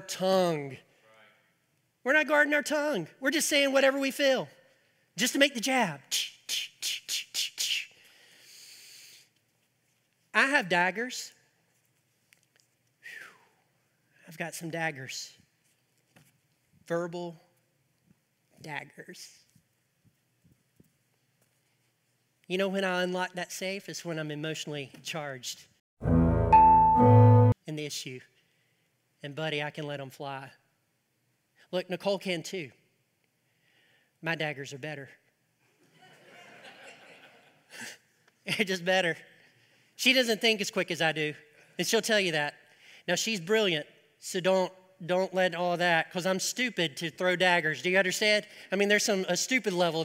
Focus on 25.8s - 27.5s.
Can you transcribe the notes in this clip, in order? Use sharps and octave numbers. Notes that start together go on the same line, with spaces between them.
A1 E2
A5
A2 B3